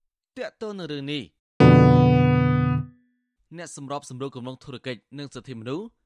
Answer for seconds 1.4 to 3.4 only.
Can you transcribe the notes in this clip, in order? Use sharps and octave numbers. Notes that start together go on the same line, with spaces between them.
F2 B2 D3 B3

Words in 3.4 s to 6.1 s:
អ្នកសម្របសម្រួលគម្រោងធុរកិច្ចនិងសិទ្ធិមនុស្ស